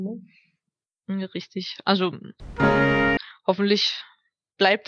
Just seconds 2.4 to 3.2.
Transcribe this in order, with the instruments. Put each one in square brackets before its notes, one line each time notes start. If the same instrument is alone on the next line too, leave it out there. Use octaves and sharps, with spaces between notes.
[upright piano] C#3 G#3 C#4 [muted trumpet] A#4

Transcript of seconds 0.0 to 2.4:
Ne? Ja, richtig. Also